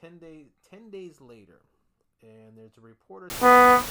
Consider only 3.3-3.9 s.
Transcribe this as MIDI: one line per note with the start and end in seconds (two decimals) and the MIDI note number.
3.43 3.77 59